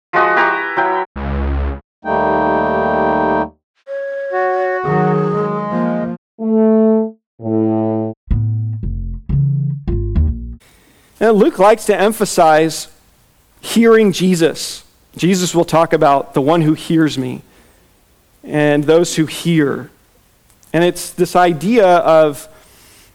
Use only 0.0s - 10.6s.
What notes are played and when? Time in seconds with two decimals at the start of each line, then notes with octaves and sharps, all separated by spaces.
0.13 F3 G#3 F#4 D#6
0.36 E4 G4 B4 A#5
0.76 F#3 E4 G5
1.16 C#2
2.05 D#2 G3 A3 A#3 D#4 G5
3.88 C#5
4.32 F#4
4.84 D#3 F#3 G#4
5.32 G#3
5.71 F3 A#3
6.40 A3
7.41 A2
8.31 A2 B3
8.83 F1
9.29 C#3 E3
9.88 G#1 F4
10.16 D#2
10.27 A#1